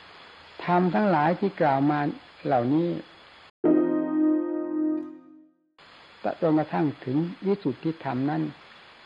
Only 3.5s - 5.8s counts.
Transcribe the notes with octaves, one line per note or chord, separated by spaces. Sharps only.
F3 C4 D#4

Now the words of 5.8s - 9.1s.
จนกระทั่งถึงวิสุทธิธรรมนั้น